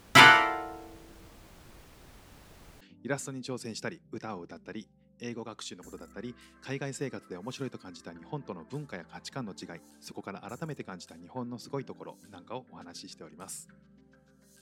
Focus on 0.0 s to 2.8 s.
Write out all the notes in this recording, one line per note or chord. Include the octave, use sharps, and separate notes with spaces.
E4 F4 A4 A#4 D5 F#5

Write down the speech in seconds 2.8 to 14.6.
イラストに挑戦したり歌を歌ったり英語学習のことだったり海外生活で面白いと感じた日本との文化や価値観の違いそこから改めて感じた日本のすごいところなんかをお話ししております。